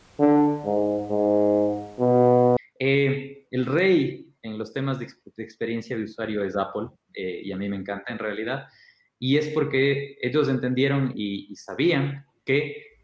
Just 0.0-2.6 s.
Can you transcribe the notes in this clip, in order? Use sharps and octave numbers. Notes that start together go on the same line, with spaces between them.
D3
G#2
G#2
B2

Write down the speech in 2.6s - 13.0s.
Eh, el rey en los temas de, experiencia de usuario es Apple, eh, y a mí me encanta en realidad, y es porque ellos entendieron y, sabían que